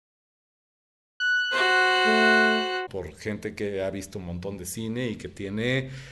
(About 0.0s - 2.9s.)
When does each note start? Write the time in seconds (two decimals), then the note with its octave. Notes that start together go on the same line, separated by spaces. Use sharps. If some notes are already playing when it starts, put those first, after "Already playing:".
1.20 F#6
1.52 F#4 C5
2.06 A3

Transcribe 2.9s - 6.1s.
Por gente que ha visto un montón de cine y que tiene